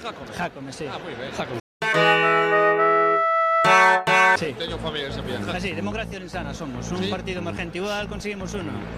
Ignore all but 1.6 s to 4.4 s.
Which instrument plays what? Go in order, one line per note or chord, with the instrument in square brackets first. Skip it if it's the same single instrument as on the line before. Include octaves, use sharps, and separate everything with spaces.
[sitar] A3
[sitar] E3 G#3 [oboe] D#5
[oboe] E5
D#5
E5
[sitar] F#3 A3
F#3 A3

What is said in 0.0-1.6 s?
Jacome. Jacome, sí. Ah, muy bien. Jacome.